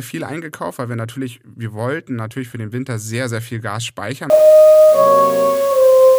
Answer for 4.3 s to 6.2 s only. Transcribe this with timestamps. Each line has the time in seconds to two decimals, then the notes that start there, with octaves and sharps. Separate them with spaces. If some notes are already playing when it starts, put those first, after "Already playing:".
Already playing: D#5
4.92 C3 F#3 A#3 C#5
5.71 C5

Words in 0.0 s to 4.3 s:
viel eingekauft, weil wir natürlich wir wollten natürlich für den Winter sehr sehr viel Gas speichern